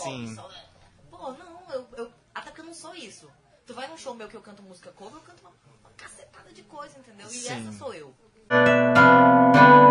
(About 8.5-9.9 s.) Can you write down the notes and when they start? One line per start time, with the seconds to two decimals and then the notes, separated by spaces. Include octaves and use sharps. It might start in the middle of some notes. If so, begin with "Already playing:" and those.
Already playing: B2 A3 D4 D5
8.66 E5
8.95 C3 F3 B3 D4 F5
9.54 D3 G3 B3 D4